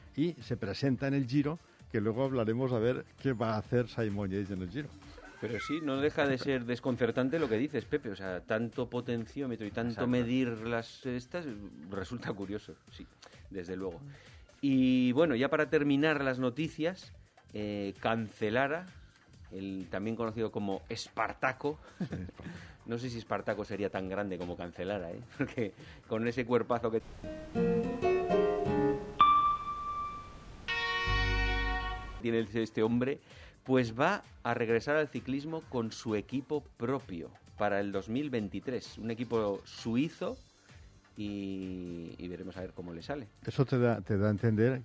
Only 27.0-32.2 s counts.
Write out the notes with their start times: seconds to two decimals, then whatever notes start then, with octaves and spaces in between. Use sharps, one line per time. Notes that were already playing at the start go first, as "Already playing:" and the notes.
27.24 D#4
27.55 A2 F3 A#3
27.83 C4 B4
28.02 F#4 A4 D5 F5 F#5
28.29 D#4 G4 G#4 C5 D#5 F5
28.65 C#3 G#3 D4
29.21 D6
30.69 F#4 A#4
31.07 G1 C#4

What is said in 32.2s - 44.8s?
tiene este hombre, pues va a regresar al ciclismo con su equipo propio para el 2023. Un equipo suizo y, y veremos a ver cómo le sale. Eso te da, te da a entender